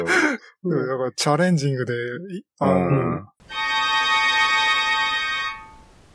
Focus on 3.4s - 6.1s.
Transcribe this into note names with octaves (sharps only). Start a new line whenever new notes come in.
A5 C#6 D#6 G6 A#6